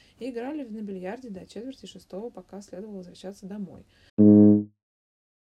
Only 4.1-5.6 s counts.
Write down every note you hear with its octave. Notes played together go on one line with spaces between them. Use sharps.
G#2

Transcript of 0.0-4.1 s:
и играли на бильярде до четверти шестого, пока следовало возвращаться домой.